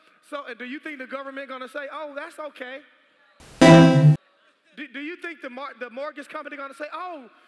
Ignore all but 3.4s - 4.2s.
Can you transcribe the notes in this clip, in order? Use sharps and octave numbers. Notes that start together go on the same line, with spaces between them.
E3 C4 E4
D3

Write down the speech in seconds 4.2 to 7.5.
Do, do you think the, mar- the mortgage company going to say, oh,